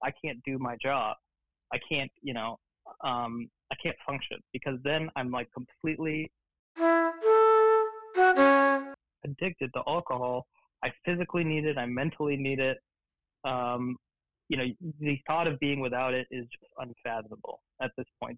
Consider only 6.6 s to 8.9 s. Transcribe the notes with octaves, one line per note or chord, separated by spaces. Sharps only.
E4
A4
F#4
C#4